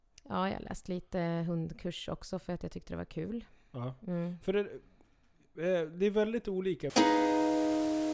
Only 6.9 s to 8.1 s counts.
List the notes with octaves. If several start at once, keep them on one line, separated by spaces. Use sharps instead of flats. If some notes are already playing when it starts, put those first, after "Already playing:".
D#4 G#4 B4 D#5 F5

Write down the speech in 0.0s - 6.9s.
Ja, jag har läst lite hundkurs också för att jag tyckte det var kul. Ja. Mm. För det, eh, det är väldigt olika.